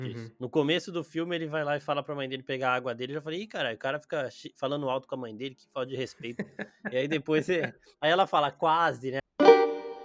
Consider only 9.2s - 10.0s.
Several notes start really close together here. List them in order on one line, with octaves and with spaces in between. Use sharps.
D4 F#4 G4 A#4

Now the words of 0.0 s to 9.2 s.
disso. No começo do filme, ele vai lá e fala pra mãe dele pegar a água dele. Eu já falei, ih, cara, o cara fica falando alto com a mãe dele, que falta de respeito. e aí depois, aí ela fala, quase, né?